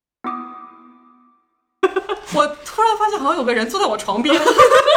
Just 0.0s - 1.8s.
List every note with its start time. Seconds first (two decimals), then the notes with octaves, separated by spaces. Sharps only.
0.24 B3 E4 D6 D#6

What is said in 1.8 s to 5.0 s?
我突然发现好像有个人坐在我床边，